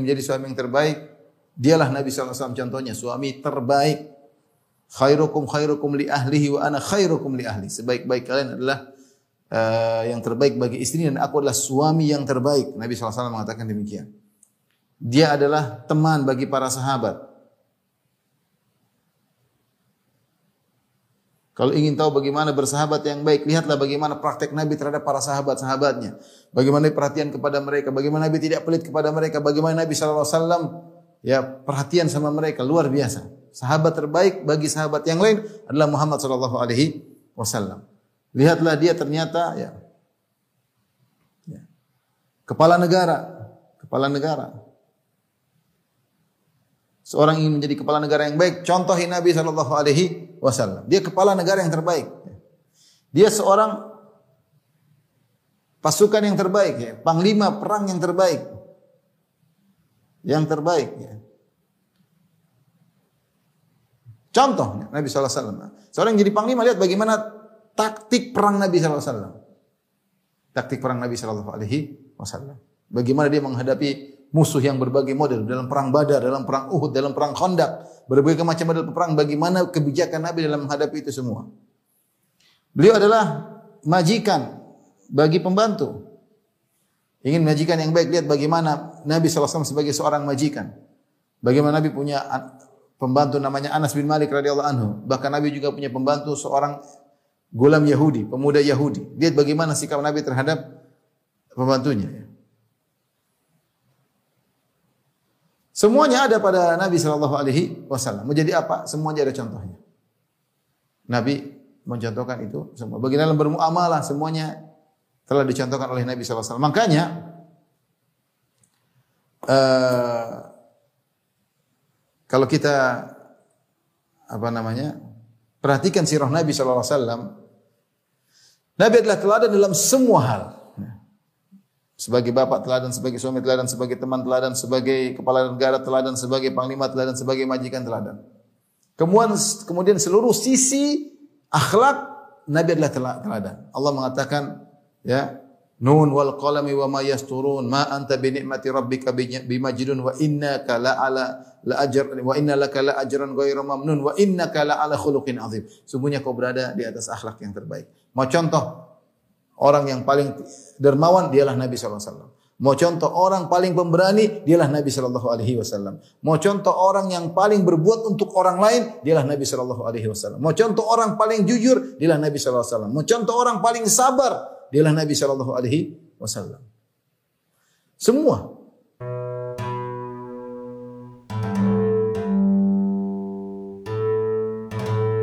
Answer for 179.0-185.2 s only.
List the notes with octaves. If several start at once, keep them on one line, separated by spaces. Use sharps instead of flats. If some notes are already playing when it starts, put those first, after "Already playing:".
Already playing: B2
B2
A2
G2
A2
G2
A2
A2
B2
A2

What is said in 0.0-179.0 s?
menjadi suami yang terbaik, dialah Nabi SAW contohnya, suami terbaik. Khairukum khairukum li ahlihi wa ana khairukum li ahli. Sebaik-baik kalian adalah uh, yang terbaik bagi istri dan aku adalah suami yang terbaik. Nabi SAW mengatakan demikian. Dia adalah teman bagi para sahabat. Kalau ingin tahu bagaimana bersahabat yang baik, lihatlah bagaimana praktek Nabi terhadap para sahabat-sahabatnya. Bagaimana perhatian kepada mereka, bagaimana Nabi tidak pelit kepada mereka, bagaimana Nabi SAW ya perhatian sama mereka luar biasa. Sahabat terbaik bagi sahabat yang lain adalah Muhammad sallallahu alaihi wasallam. Lihatlah dia ternyata ya, ya kepala negara, kepala negara. Seorang ingin menjadi kepala negara yang baik, contohi Nabi sallallahu alaihi wasallam. Dia kepala negara yang terbaik. Dia seorang pasukan yang terbaik ya, panglima perang yang terbaik. Yang terbaik ya. Contohnya Nabi SAW. Seorang yang jadi panglima lihat bagaimana taktik perang Nabi SAW. Taktik perang Nabi SAW. Bagaimana dia menghadapi musuh yang berbagai model dalam perang Badar, dalam perang Uhud, dalam perang Khandaq, berbagai macam model perang. Bagaimana kebijakan Nabi dalam menghadapi itu semua. Beliau adalah majikan bagi pembantu. Ingin majikan yang baik, lihat bagaimana Nabi SAW sebagai seorang majikan. Bagaimana Nabi punya pembantu namanya Anas bin Malik radhiyallahu anhu. Bahkan Nabi juga punya pembantu seorang gulam Yahudi, pemuda Yahudi. Lihat bagaimana sikap Nabi terhadap pembantunya. Semuanya ada pada Nabi Shallallahu Alaihi Wasallam. Mau jadi apa? Semuanya ada contohnya. Nabi mencontohkan itu semua. Bagaimana dalam bermuamalah semuanya telah dicontohkan oleh Nabi SAW. Makanya uh, kalau kita apa namanya perhatikan sirah Nabi SAW, Nabi adalah teladan dalam semua hal. Sebagai bapak teladan, sebagai suami teladan, sebagai teman teladan, sebagai kepala negara teladan, sebagai panglima teladan, sebagai majikan teladan. Kemudian, kemudian seluruh sisi akhlak Nabi adalah teladan. Allah mengatakan ya Nun wal qalami wa ma yasturun ma anta bi ni'mati rabbika bimajnun wa innaka la ala la ajr wa inna la ajran ghairu mamnun wa innaka la ala khuluqin azim. Sungguhnya kau berada di atas akhlak yang terbaik. Mau contoh orang yang paling dermawan dialah Nabi wasallam. Mau contoh orang paling pemberani dialah Nabi sallallahu alaihi wasallam. Mau contoh orang yang paling berbuat untuk orang lain dialah Nabi sallallahu alaihi wasallam. Mau contoh orang paling jujur dialah Nabi sallallahu alaihi wasallam. Mau contoh orang paling sabar dialah Nabi Shallallahu Alaihi Wasallam. Semua.